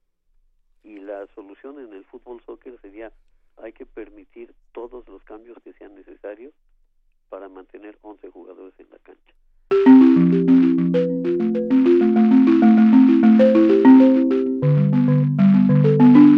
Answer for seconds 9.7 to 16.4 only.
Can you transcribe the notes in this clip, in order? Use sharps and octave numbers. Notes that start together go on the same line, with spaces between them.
G4
C4
E4
F3
G4
C4
E4
F3
B4
C4
F4
A3
B4
C4
F4
A3
A3
C4
E4
A3
A3
C4
E4
A3
C5
E4
G4
C4
C5
E4
G4
C4
D3
G3
B3
D3
D3
G3
B3
D3
A4
B3
D4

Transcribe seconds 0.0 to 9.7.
Y la solución en el fútbol soccer sería hay que permitir todos los cambios que sean necesarios para mantener 11 jugadores en la cancha.